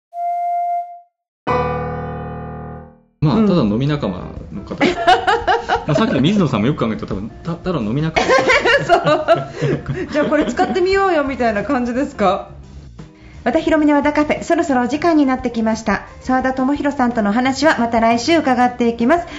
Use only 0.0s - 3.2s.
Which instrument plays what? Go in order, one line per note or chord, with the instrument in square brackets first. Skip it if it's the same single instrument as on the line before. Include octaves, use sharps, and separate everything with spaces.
[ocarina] F5
[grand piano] D#1 B4 F#5 B5 D6